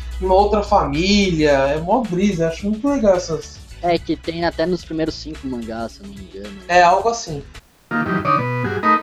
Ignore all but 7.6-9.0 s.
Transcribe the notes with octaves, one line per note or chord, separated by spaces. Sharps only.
D#3 A#3 F4
F#2 D#3 E3 G3
D3 D#3 C#5 D5 D#6
B2 B3
G2 F#4 G#4
A3 D#4 A#4 D#5 B5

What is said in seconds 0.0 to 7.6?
numa outra família. É mó brisa, acho muito legal essas. É, que tem até nos primeiros cinco mangás, se eu não me engano. É algo assim.